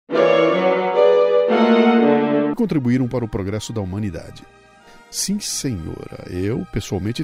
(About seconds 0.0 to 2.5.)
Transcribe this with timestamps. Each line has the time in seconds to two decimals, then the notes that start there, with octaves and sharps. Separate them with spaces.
0.10 E3 F4 A#4 C#5 D5
0.53 F#3 C#4 B4
0.93 G#4 B4 D5
1.47 A3 A#3 F4 F#4 D#5 F#5
2.00 D3 A3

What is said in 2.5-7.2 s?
contribuíram para o progresso da humanidade. Sim, senhora, eu pessoalmente